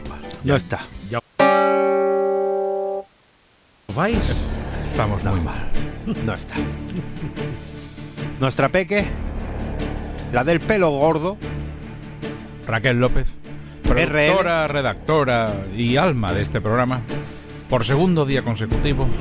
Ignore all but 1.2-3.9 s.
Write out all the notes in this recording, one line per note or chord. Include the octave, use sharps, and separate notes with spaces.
G3 C#4